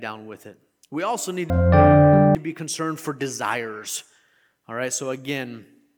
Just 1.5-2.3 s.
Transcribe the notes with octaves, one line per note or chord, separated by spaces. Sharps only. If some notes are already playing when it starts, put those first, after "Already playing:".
Already playing: F2 C5 F5
D3 D5 G5
G3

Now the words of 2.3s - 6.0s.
to be concerned for desires. All right, so again,